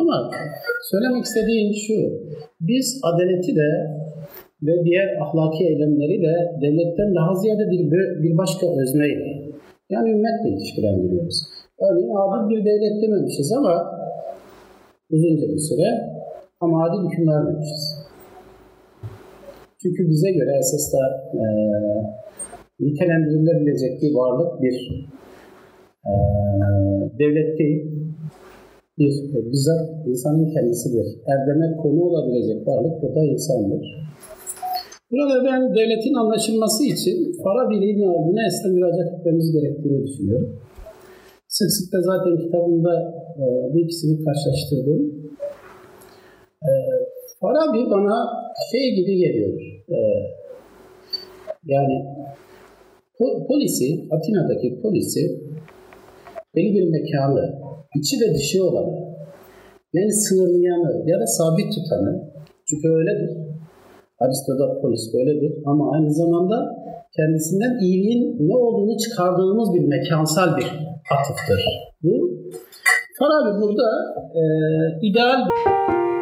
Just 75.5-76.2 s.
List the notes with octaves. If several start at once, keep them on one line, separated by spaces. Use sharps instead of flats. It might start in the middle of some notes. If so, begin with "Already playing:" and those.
Already playing: A#4
G4
F4